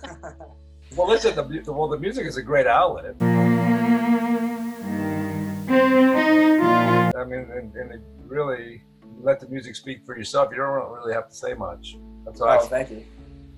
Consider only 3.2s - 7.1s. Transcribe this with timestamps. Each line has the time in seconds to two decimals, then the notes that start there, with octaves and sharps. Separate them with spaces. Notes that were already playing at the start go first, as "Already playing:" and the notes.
Already playing: A#2 F3 A#3
4.80 G2 D#3
5.70 C4
6.14 D#4
6.59 A#2 F3 F4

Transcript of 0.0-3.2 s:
Well, listen. The, well, the music is a great outlet.